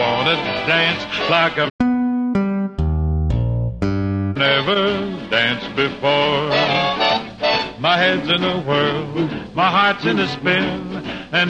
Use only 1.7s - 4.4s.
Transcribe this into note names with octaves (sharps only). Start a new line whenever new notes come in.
B3
G3
D#2
A#1
G2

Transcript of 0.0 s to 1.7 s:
want to dance like I've